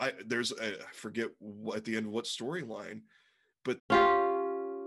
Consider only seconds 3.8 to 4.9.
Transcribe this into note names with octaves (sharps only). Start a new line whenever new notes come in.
C#4 F4 G4